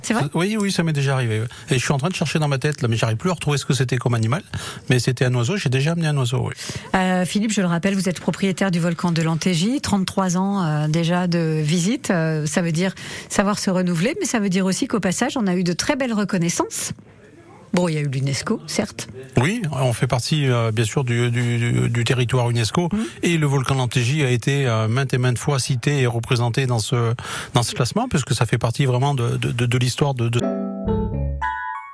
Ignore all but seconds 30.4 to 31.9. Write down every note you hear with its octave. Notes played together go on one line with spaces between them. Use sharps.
G3 B3 C#4 G4 E5
G1 C2 G#2 F3 G#3 A4
C#2 C#4
A5 B5 F#6 G#6 A#6
C#6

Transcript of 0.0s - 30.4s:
C'est vrai Oui, oui, ça m'est déjà arrivé. Et je suis en train de chercher dans ma tête, là, mais j'arrive plus à retrouver ce que c'était comme animal. Mais c'était un oiseau, j'ai déjà amené un oiseau, oui. Euh, Philippe, je le rappelle, vous êtes propriétaire du volcan de l'Antégie, 33 ans euh, déjà de visite. Euh, ça veut dire savoir se renouveler, mais ça veut dire aussi qu'au passage, on a eu de très belles reconnaissances. Bon, il y a eu l'UNESCO, certes. Oui, on fait partie, euh, bien sûr, du, du, territoire UNESCO. Et le volcan d'Antégie a été euh, maintes et maintes fois cité et représenté dans ce, dans ce classement, puisque ça fait partie vraiment de, de, de, de l'histoire de, de